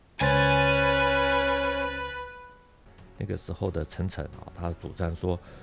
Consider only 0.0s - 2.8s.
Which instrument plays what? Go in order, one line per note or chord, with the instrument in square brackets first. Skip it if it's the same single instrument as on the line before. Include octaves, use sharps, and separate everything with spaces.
[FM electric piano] C#2 C5 A6 [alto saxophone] C#4 [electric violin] B4 [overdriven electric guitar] G#5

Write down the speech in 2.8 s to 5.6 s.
那个时候的陈诚啊，他主张说